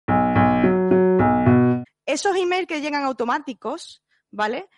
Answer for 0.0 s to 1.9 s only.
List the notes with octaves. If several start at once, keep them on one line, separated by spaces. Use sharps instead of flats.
B1
B1
F#3
F#3
B1
B2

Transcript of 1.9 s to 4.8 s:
Esos emails que llegan automáticos, ¿vale?